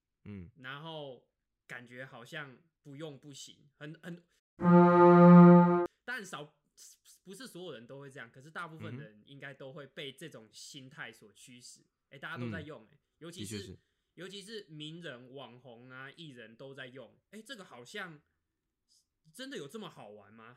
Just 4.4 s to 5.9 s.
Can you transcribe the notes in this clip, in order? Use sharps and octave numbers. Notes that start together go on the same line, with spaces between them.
F3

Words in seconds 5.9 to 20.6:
但少不是所有人都会这样，可是大部分人应该都会被这种心态所驱使，哎，大家都在用，哎，尤其是。尤其是名人、网红啊、艺人都在用，哎，这个好像真的有这么好玩吗？